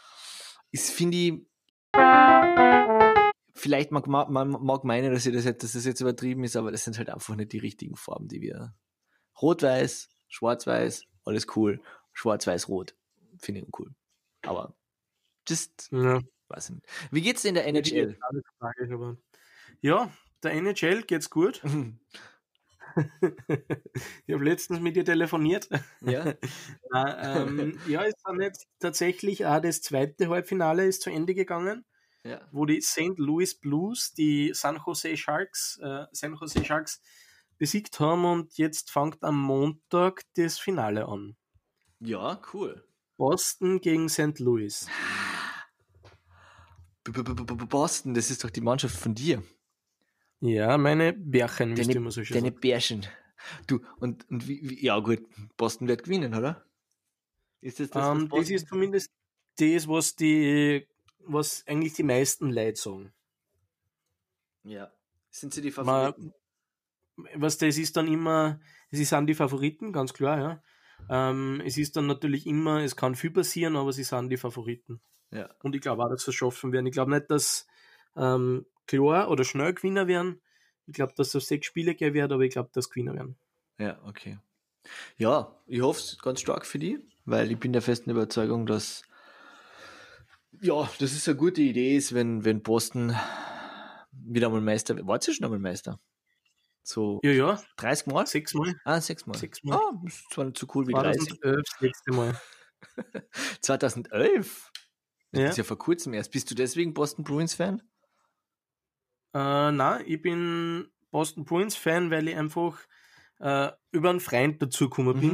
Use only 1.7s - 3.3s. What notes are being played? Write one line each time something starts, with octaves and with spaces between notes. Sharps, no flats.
G#4
C4 F4
D4
E4
F4
B3 F4
G#4
A3
A4
G#4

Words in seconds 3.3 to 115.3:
vielleicht mag man, mag meinen, dass, ich das, dass das jetzt übertrieben ist, aber das sind halt einfach nicht die richtigen Farben, die wir. Rot-Weiß, Schwarz-Weiß, alles cool. Schwarz-Weiß-Rot, finde ich uncool. Aber just, Ja. weiß ich nicht. Wie geht's denn der NHL? Ja, der NHL geht's gut. Ich habe letztens mit dir telefoniert. ja, Äh, ähm, ja, es sind jetzt tatsächlich auch das zweite Halbfinale ist zu Ende gegangen, ja. wo die St. Louis Blues die San Jose Sharks, äh, San Jose Sharks besiegt haben und jetzt fängt am Montag das Finale an. Ja, cool. Boston gegen St. Louis. Boston, das ist doch die Mannschaft von dir. Ja, meine Bärchen, wie du immer so schön deine sagst. Bärchen. Du, und, und wie, wie, ja gut, Boston wird gewinnen, oder? Ist das das, was Ähm, das ist zumindest das, was die, was eigentlich die meisten Leute sagen. Ja. Sind sie die Man, Favoriten? Was das ist dann immer, sie sind die Favoriten, ganz klar, ja. Ähm, es ist dann natürlich immer, es kann viel passieren, aber sie sind die Favoriten. ja. Und ich glaube auch, dass sie es schaffen werden. Ich glaube nicht, dass ähm, klar oder schnell Gewinner werden. Ich glaube, dass es sechs Spiele geben wird, aber ich glaube, dass Gewinner werden. Ja, okay. Ja, ich hoffe es ganz stark für die, weil ich bin der festen Überzeugung, dass ja, das ist eine gute Idee ist, wenn, wenn Boston wieder mal Meister wird. War sie schon einmal Meister? So Ja, ja, 30 Mal? sechsmal. Ah, sechs Mal. Sechsmal. Ah, ist zwar nicht so cool wie 30. 2011, das letzte Mal. 2011? Das Ja. ist ja vor kurzem erst. Bist du deswegen Boston Bruins Fan? Äh, nein, ich bin Boston Bruins Fan, weil ich einfach äh, über einen Freund dazugekommen bin.